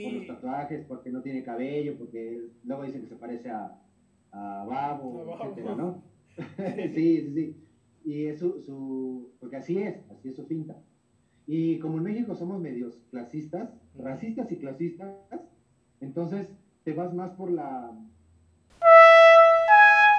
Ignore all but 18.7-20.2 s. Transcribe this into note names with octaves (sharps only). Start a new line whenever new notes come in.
E5
G#5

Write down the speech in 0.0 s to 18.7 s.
Con los tatuajes, porque no tiene cabello, porque luego dicen que se parece a, a Babo, etcétera, ¿no? sí, sí, sí. Y es su, porque así es, así es su finta. Y como en México somos medios clasistas, racistas y clasistas, entonces te vas más por la